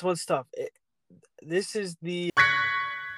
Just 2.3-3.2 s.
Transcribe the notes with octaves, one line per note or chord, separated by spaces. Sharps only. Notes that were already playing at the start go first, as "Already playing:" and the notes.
C#6 F#6 G#6 A#6 B6 C#7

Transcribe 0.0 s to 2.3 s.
one's tough. It, this is the